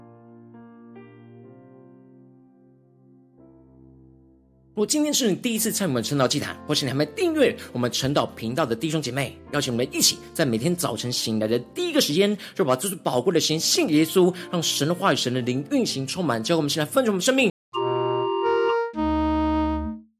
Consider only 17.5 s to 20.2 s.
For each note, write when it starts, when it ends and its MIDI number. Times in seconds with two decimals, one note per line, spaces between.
17.75 18.22 47
17.75 18.69 65
17.75 18.69 67
17.75 18.69 82
18.44 18.87 70
18.96 19.85 38
18.96 19.99 63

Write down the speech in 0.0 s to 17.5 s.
果今天是你第一次参与我们晨祷祭坛，或是你还没订阅我们晨祷频道的弟兄姐妹，邀请我们一起在每天早晨醒来的第一个时间，就把这最宝贵的时间献给耶稣，让神的话语、神的灵运行充满，教会我们现在分盛我们生命。